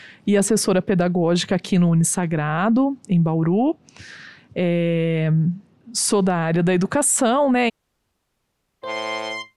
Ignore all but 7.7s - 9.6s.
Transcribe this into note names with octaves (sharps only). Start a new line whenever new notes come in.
A2 C5 C6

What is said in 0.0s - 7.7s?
e assessora pedagógica aqui no Unisagrado, em Bauru. É, sou da área da educação, né?